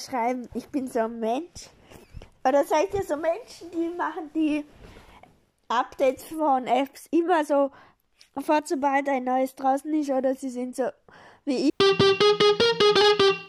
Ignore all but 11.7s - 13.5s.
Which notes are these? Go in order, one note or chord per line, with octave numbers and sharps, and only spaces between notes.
G4
G4
G#4
G#4
A#4
G#4
G4
G#4
G4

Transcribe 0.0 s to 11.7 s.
schreiben, ich bin so ein Mensch. Oder seid ihr so Menschen, die machen die Updates von Apps immer so, sofort sobald ein neues draußen ist, oder sie sind so wie